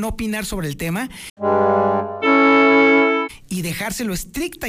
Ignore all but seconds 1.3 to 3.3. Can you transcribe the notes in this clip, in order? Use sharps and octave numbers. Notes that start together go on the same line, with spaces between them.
G2 G3 G#3
C#4 E4 A4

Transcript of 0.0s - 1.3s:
no opinar sobre el tema